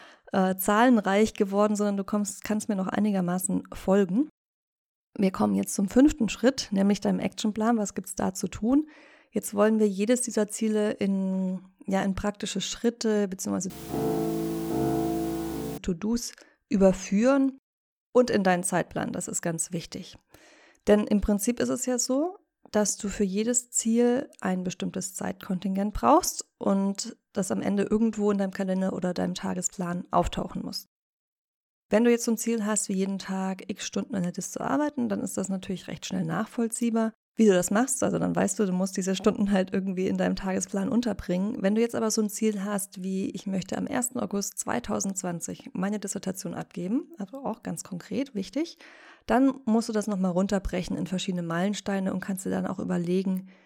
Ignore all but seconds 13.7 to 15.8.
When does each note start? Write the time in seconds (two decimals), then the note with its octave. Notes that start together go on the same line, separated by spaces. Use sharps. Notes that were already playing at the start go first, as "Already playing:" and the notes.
Already playing: C#2 C#3 E3 A3
13.89 C#2 C#3 E3 A3
14.70 C#2 C#3 E3 A3
15.50 C#2 C#3 E3 A3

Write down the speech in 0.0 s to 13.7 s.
äh, zahlenreich geworden, sondern du kommst, kannst mir noch einigermaßen folgen. Wir kommen jetzt zum fünften Schritt, nämlich deinem Actionplan. Was gibt es da zu tun? Jetzt wollen wir jedes dieser Ziele in, ja, in praktische Schritte bzw.